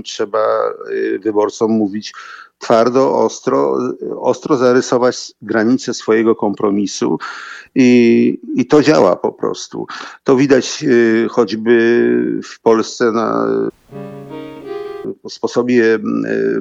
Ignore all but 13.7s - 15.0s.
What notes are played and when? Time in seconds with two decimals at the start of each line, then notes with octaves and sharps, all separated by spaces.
13.89 C#3 G3
14.28 C#4 D#4 A#4
14.63 F4 G4 G#4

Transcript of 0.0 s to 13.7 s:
Trzeba y, wyborcom mówić twardo, ostro, ostro zarysować granice swojego kompromisu i, i to działa po prostu. To widać y, choćby w Polsce na